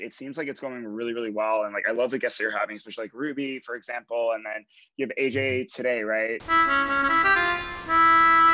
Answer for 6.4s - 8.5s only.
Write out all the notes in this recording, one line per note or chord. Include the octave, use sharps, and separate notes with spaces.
E4
C#4
C#4
C#4
E4
G4
F4
E4